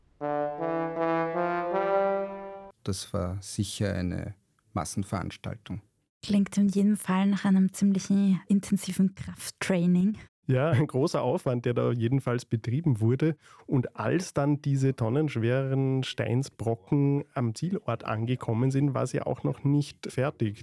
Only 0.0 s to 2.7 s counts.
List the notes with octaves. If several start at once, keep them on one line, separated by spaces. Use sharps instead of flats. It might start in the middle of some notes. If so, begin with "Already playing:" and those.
D3
E3
E3
F3
G3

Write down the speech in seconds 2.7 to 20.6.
Das war sicher eine Massenveranstaltung. Klingt in jedem Fall nach einem ziemlichen intensiven Krafttraining. Ja, ein großer Aufwand, der da jedenfalls betrieben wurde. Und als dann diese tonnenschweren Steinsbrocken am Zielort angekommen sind, war sie auch noch nicht fertig.